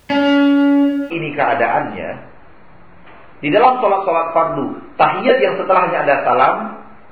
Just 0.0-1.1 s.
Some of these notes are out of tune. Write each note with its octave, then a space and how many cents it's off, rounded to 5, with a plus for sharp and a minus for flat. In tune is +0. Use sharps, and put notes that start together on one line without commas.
C#4 +35